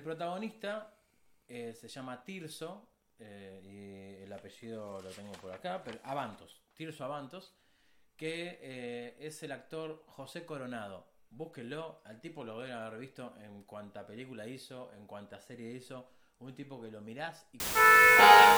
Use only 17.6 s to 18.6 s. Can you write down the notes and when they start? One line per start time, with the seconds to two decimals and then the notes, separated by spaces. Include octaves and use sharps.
17.76 A4 B4
18.18 G#3 A#4 F#5 G#5